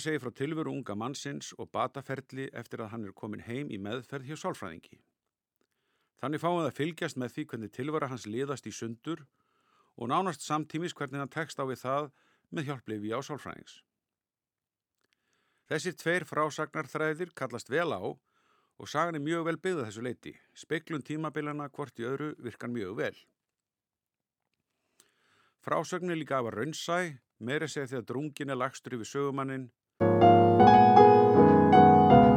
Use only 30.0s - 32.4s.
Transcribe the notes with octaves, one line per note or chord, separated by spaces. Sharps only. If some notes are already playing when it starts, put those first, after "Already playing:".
Already playing: G#2 F3 A#3 C#5
G#2 F3 A#3 F5
A#2 G#3 B3 F#5
G#5
F#5
A#2 G#3 B3 G#4 G#5
F#2 D#3 G#3 B3
F#2 D#3 G#3 B3 F#5
C#2 B2 G#3 B3 F5